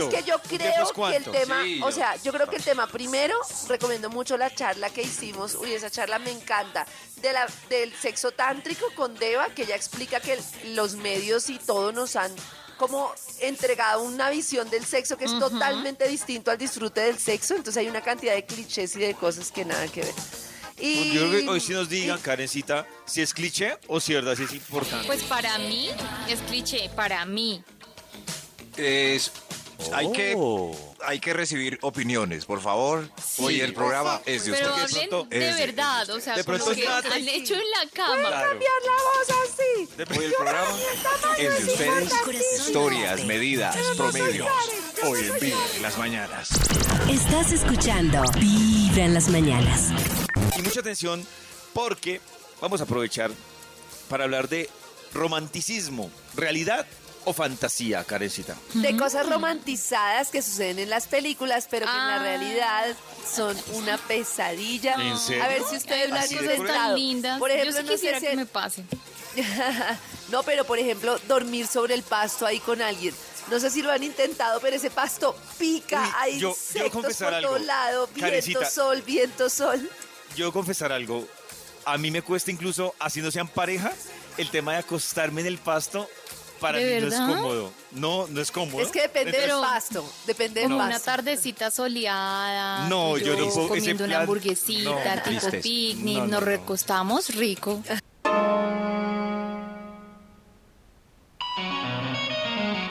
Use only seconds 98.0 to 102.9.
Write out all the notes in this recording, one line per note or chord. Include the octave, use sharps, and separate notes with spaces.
F#3 G#3 F4 A4 D#5
B5
F#3
C#4
B2
C3
C#5
D#5
A#3
G#3
F#3